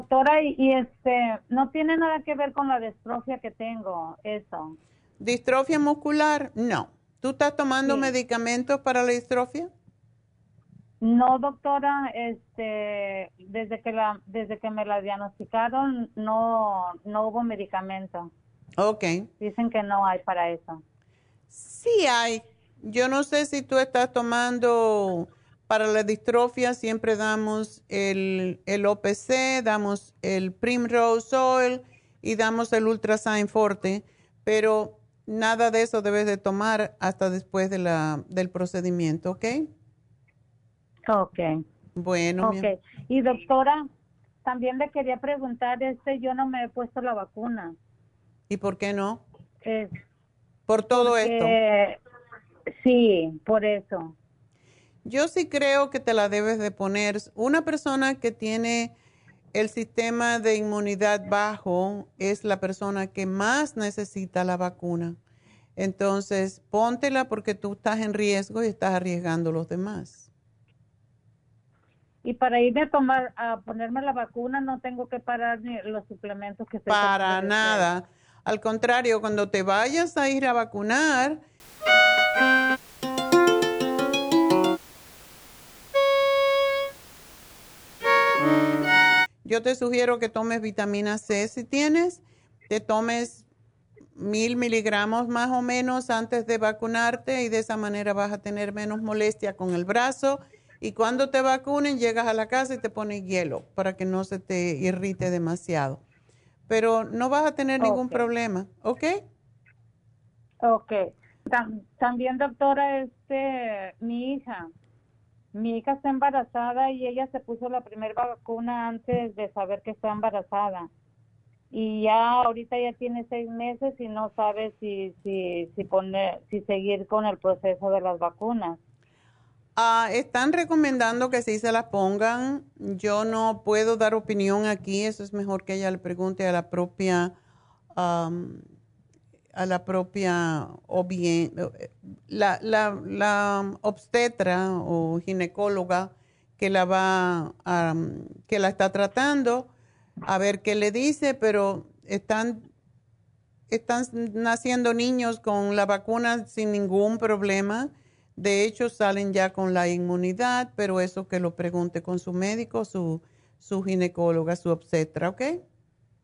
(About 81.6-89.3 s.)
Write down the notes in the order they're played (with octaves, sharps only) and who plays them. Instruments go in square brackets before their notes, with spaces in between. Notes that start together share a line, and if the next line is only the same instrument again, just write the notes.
[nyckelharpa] D#5 F#5
C4 G5
[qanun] C4
F5
F4
A4
A4
C4
C#4
G#5
E4
F#3
F5
[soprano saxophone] C#5
[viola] A#4 C#5
D3 D#4
F#5 A#5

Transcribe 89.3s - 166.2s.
yo te sugiero que tomes vitamina C si tienes, te tomes mil miligramos más o menos antes de vacunarte y de esa manera vas a tener menos molestia con el brazo y cuando te vacunen, llegas a la casa y te pones hielo para que no se te irrite demasiado. Pero no vas a tener ningún problema, ¿ok? Ok. También, doctora, este, mi hija, mi hija está embarazada y ella se puso la primera vacuna antes de saber que está embarazada. Y ya ahorita ya tiene seis meses y no sabe si, si, si, poner, si seguir con el proceso de las vacunas. Ah, están recomendando que sí se las pongan. Yo no puedo dar opinión aquí. Eso es mejor que ella le pregunte a la propia, a la propia, o bien, la, la, la, obstetra o ginecóloga que la va, que la está tratando, a ver qué le dice, pero están, están naciendo niños con la vacuna sin ningún problema de hecho, salen ya con la inmunidad, pero eso que lo pregunte con su médico, su, su ginecóloga, su obstetra, ¿ok?